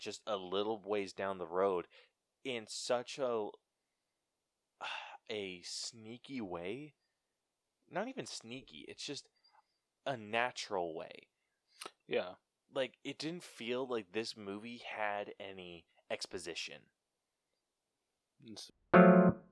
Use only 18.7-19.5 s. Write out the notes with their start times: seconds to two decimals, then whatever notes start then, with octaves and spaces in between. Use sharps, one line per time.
18.94 F3 F#3 A3 F4 C#5